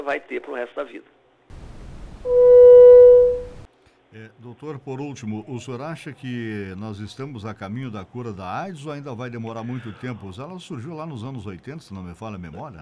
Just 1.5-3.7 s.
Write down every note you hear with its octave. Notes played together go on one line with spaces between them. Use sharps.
B4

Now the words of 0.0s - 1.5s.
vai ter para o resto da vida.